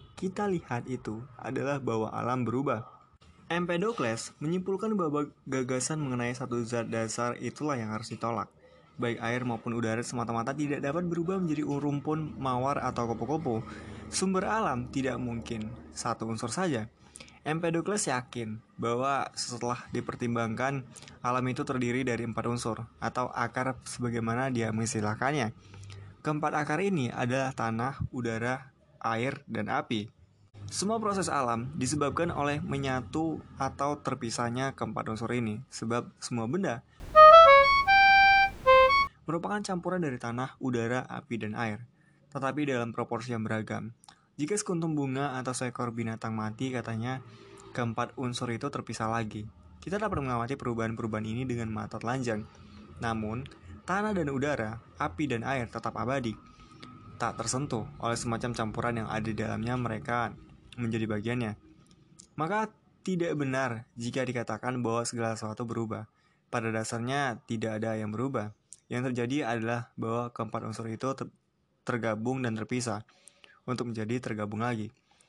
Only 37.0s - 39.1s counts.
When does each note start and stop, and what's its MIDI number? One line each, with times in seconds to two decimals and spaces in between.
37.16 37.30 75
37.32 37.45 76
37.46 37.62 73
37.62 37.80 85
37.88 38.44 79
38.67 38.86 72
38.89 39.02 85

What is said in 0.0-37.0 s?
kita lihat itu adalah bahwa alam berubah. Empedocles menyimpulkan bahwa gagasan mengenai satu zat dasar itulah yang harus ditolak. Baik air maupun udara semata-mata tidak dapat berubah menjadi rumpun, mawar, atau kupu-kupu. Sumber alam tidak mungkin satu unsur saja. Empedocles yakin bahwa setelah dipertimbangkan, alam itu terdiri dari empat unsur atau akar sebagaimana dia mengistilahkannya. Keempat akar ini adalah tanah, udara, air, dan api. Semua proses alam disebabkan oleh menyatu atau terpisahnya keempat unsur ini, sebab semua benda